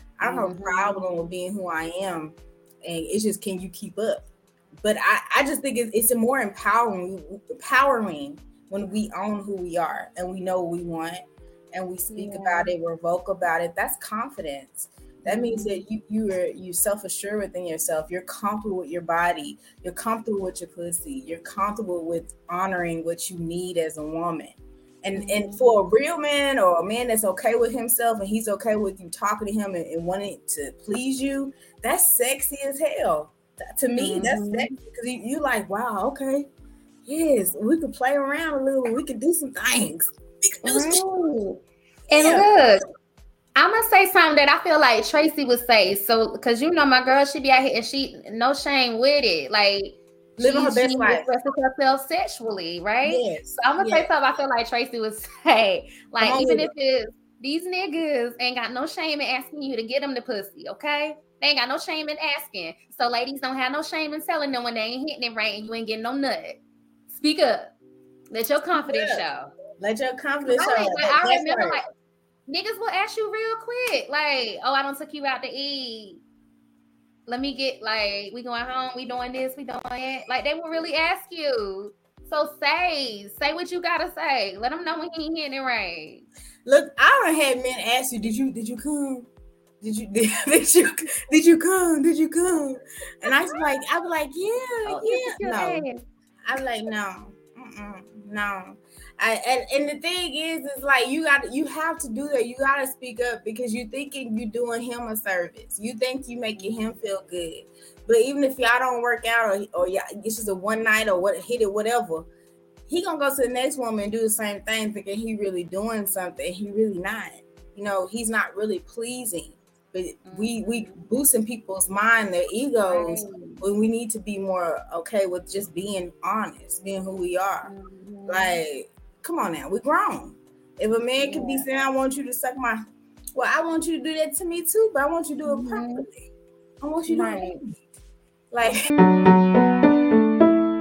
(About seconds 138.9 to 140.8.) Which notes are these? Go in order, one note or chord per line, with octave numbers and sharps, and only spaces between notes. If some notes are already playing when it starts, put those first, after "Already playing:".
Already playing: D4
F#3
F#3
B3
D4
A3
E4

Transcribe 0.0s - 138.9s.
I don't mm-hmm. have a mm-hmm. problem with being who I am, and it's just can you keep up? But I I just think it's, it's a more empowering empowering when we own who we are and we know what we want and we speak yeah. about it, we're vocal about it. That's confidence. That means that you you are you self assured within yourself. You're comfortable with your body. You're comfortable with your pussy. You're comfortable with honoring what you need as a woman. And and for a real man or a man that's okay with himself and he's okay with you talking to him and, and wanting to please you, that's sexy as hell. To me, mm-hmm. that's sexy because you, you like, wow, okay, yes, we could play around a little. We could do some things. Do and yeah. look, I'm gonna say something that I feel like Tracy would say. So, because you know my girl, she be out here and she no shame with it, like living her best life, herself sexually, right? Yes. So I'm gonna yes. say something I feel like Tracy would say, like even if it's These niggas ain't got no shame in asking you to get them the pussy, okay? They ain't got no shame in asking. So ladies don't have no shame in telling them when they ain't hitting it right and you ain't getting no nut. Speak up. Let your confidence show. Let your confidence show. Like, I remember like niggas will ask you real quick, like, oh, I don't took you out to eat. Let me get like we going home, we doing this, we doing it. Like they will really ask you. So say, say what you gotta say. Let them know when he ain't hitting it right. Look, I don't had men ask you, did you did you come? Did you did, did you did you come? Did you come? And I was like, I was like, yeah, oh, yeah. No. I'm like, no, Mm-mm, no. I, and, and the thing is, is like you got you have to do that. You got to speak up because you're thinking you're doing him a service. You think you making him feel good. But even if y'all don't work out or or y'all, it's just a one night or what hit it whatever, he gonna go to the next woman and do the same thing, thinking he really doing something. He really not. You know, he's not really pleasing. But we we mm-hmm. boosting people's mind, their egos, when we need to be more okay with just being honest, being who we are. Mm-hmm. Like Come on now, we're grown. If a man yeah. could be saying, I want you to suck my well, I want you to do that to me too, but I want you to do it mm-hmm. properly. I want you to right. do it. Like,